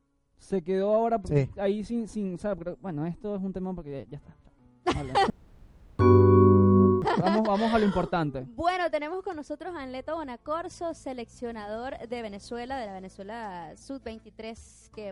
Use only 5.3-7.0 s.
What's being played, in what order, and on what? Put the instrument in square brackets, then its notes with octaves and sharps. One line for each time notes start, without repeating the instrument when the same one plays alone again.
[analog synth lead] G2 [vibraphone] B3 F#4 C#6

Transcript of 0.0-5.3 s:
se quedó ahora Sí. ahí sin, sin, ¿sabes? Pero, bueno, esto es un tema porque ya está. Vale,